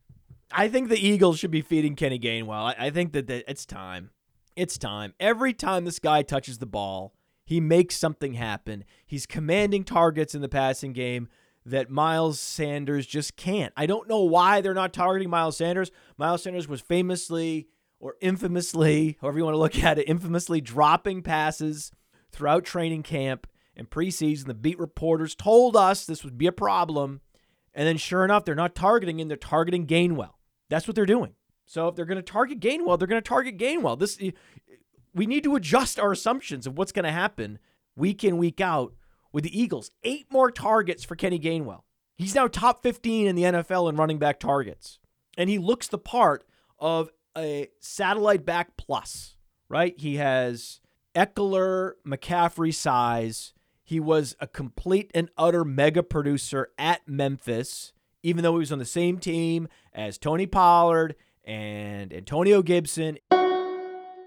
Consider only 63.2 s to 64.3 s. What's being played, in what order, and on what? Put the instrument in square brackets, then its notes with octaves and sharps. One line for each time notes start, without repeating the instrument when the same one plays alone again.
[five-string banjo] F#4